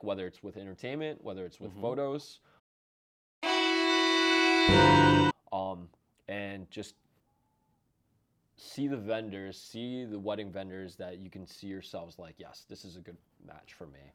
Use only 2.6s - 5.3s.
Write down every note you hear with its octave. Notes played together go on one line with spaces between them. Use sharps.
E4 F#4
F#6
G2 D3 F3 B4 A#5 G6